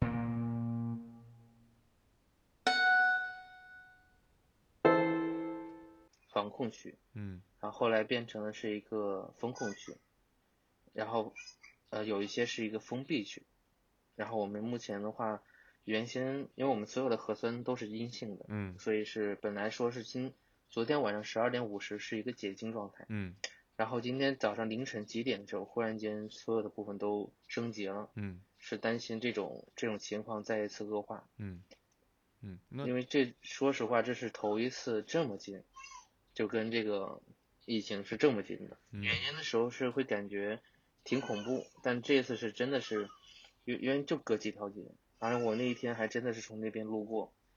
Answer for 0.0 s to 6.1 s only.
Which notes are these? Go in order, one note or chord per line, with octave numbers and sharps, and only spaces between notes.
A#2 A#3
F#5
E3 A4 C5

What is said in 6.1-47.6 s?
防控区，嗯。然后后来变成了是一个风控区，然后呃有一些是一个封闭区，然后我们目前的话，原先因为我们所有的核酸都是阴性的，嗯。所以是本来说是今昨天晚上十二点五十是一个解禁状态，嗯然后今天早上凌晨几点的时候，忽然间所有的部分都升级了，嗯。是担心这种这种情况再一次恶化，嗯嗯，那因为这说实话这是头一次这么近，就跟这个疫情是这么近的。嗯。原先的时候是会感觉挺恐怖，但这次是真的是，原原就隔几条街，反正我那一天还真的是从那边路过，